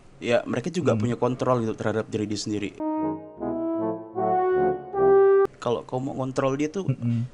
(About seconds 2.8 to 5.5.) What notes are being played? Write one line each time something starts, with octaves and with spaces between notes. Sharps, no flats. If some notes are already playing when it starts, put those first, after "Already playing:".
Already playing: D#4
F#2 D#3 G#3
C2 B2 G#3 B3 E4
A2 F3 A3
A2 F#3 A3 F#4
D2 C#3 F3 A3
C2 C3 F3 G4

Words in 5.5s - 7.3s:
Kalau kau mau kontrol dia tuh, Mm-mm.